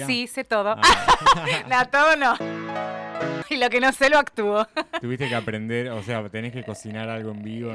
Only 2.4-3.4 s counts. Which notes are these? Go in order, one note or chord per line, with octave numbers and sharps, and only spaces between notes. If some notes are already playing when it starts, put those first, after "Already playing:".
Already playing: A2 E3 A3 C#5 E5
G#5
D#5 F#5
E5
C#3 E3 B4 D#5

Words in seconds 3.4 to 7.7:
Y lo que no sé lo actúo. Tuviste que aprender, o sea, tenés que cocinar algo en vivo.